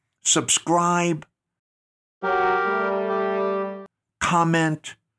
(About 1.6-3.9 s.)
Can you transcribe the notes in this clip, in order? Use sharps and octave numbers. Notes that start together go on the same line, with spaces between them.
F#3 G4 A#4
G3 A3
G4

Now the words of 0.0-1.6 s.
subscribe,